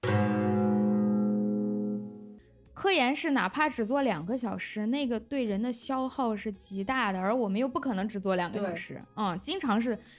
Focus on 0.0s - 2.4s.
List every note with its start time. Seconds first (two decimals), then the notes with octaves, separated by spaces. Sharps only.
0.03 G#2 B2